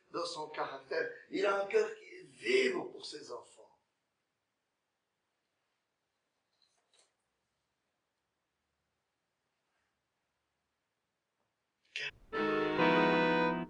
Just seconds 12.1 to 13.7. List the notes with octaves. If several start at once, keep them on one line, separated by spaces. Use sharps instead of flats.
D#3 G#3 F#4 A4
F3 B3 D#4 E4 B4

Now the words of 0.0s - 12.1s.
dans son caractère. Il a un cœur qui est vivre pour ses enfants. Quel